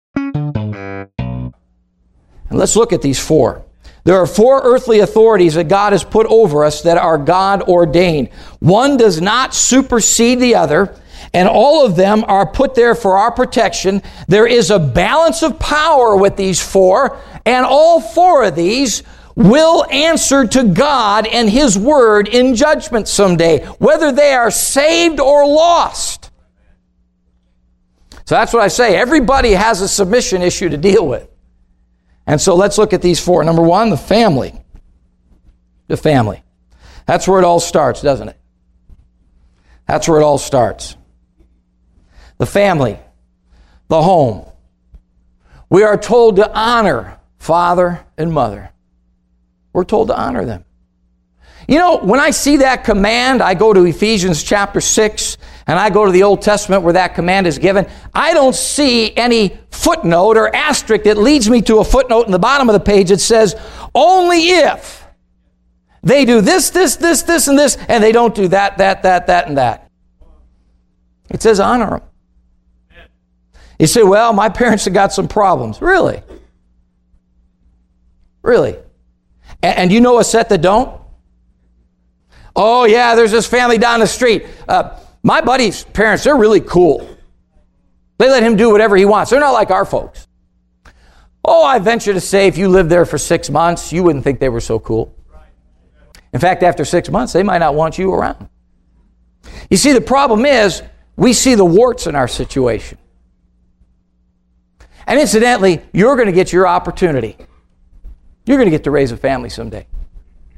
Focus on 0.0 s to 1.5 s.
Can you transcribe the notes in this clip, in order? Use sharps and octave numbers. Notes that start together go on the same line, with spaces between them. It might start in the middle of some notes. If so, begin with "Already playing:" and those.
C#4
D3
G#2
G2
B1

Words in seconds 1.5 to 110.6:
And let's look at these four. There are four earthly authorities that God has put over us that are God ordained. One does not supersede the other, and all of them are put there for our protection. There is a balance of power with these four, and all four of these will answer to God and His Word in judgment someday, whether they are saved or lost. So that's what I say. Everybody has a submission issue to deal with. And so let's look at these four. Number one, the family. The family. That's where it all starts, doesn't it? That's where it all starts the family, the home. We are told to honor father and mother. We're told to honor them. You know, when I see that command, I go to Ephesians chapter 6 and I go to the Old Testament where that command is given. I don't see any footnote or asterisk that leads me to a footnote in the bottom of the page that says, only if they do this, this, this, this, and this, and they don't do that, that, that, that, and that. It says honor them. You say, well, my parents have got some problems. Really? Really? And, and you know a set that don't? Oh, yeah, there's this family down the street. Uh, my buddy's parents, they're really cool. They let him do whatever he wants. They're not like our folks. Oh, I venture to say if you lived there for six months, you wouldn't think they were so cool. In fact, after six months, they might not want you around. You see, the problem is we see the warts in our situation. And incidentally, you're going to get your opportunity. You're going to get to raise a family someday.